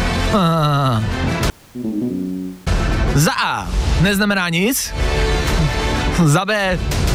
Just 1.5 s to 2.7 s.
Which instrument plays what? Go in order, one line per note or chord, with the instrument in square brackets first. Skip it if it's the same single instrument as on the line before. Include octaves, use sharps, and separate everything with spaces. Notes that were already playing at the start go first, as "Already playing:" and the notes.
[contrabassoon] B2
A2
G#2
B2
F#2